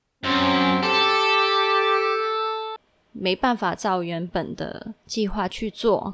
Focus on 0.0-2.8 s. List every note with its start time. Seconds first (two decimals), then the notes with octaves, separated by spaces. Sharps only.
0.24 F#2 C4
0.83 G4 A4